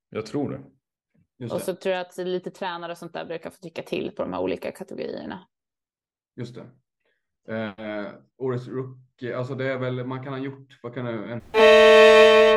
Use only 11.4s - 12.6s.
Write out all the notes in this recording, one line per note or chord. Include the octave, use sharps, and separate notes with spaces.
A3 D#5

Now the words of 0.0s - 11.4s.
Jag tror det. Just och så tror jag att lite tränare och sånt där brukar få tycka till på de här olika kategorierna. Just det. Eh, årets rookie, alltså det är väl, man kan ha gjort vad kan det, en